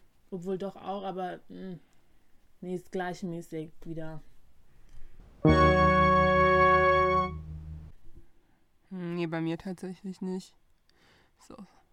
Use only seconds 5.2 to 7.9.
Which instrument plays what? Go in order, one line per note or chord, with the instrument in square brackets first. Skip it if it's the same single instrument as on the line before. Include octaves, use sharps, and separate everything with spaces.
[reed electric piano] D#2 D#3 [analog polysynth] F#3 F#4 C#6 [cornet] C#5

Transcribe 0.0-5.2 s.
Obwohl doch auch, aber mh, nee, ist gleichmäßig wieder.